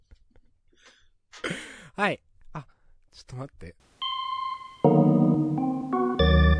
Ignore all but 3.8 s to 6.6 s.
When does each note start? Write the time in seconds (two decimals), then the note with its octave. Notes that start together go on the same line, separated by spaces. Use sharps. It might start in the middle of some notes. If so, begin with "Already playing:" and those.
4.02 C6
4.85 D3 D#3 F#3 A#3 B3 D#4
5.58 C4
5.93 B3 F#4
6.19 D2 D#3 F#3 D6 A6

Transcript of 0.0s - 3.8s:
はい。あ、ちょっと待って。